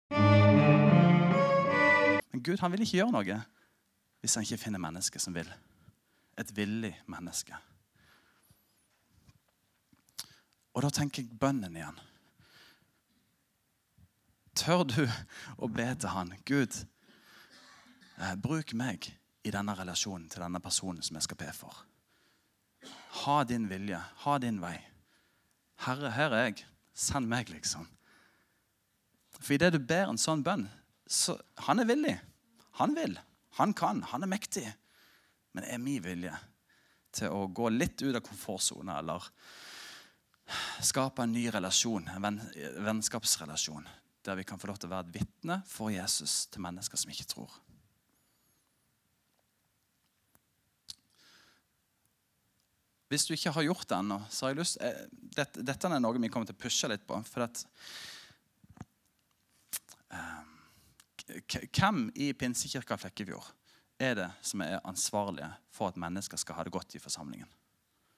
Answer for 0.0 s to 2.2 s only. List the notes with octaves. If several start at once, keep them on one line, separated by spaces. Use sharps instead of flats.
G#2 D4
D3 G#3
F3
C#5
D4 B4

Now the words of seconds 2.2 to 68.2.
Men Gud han vil ikke gjøre noe hvis han ikke finner mennesker som vil. Et villig menneske. Og da tenker jeg bønnen igjen. Tør du å be til han, Gud, eh, bruk meg i denne relasjonen til denne personen som jeg skal be for. Ha din vilje, ha din vei. Herre, her er jeg. Send meg, liksom. For idet du ber en sånn bønn, så Han er villig. Han vil. Han kan. Han er mektig. Men er min vilje til å gå litt ut av komfortsona eller skape en ny relasjon, en vennskapsrelasjon, der vi kan få lov til å være et vitne for Jesus til mennesker som ikke tror. Hvis du ikke har gjort det ennå, så har jeg lyst eh, dette, dette, er noe vi kommer til å pushe litt på. for at hvem i Pinsekirka Flekkefjord er det som er ansvarlige for at mennesker skal ha det godt i forsamlingen?